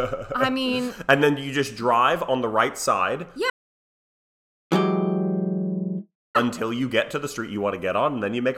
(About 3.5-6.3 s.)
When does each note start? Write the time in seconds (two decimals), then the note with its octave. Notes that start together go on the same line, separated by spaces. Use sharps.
4.72 E3 F#3 G#3 G4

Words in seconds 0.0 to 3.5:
I mean, and then you just drive on the right side Yeah.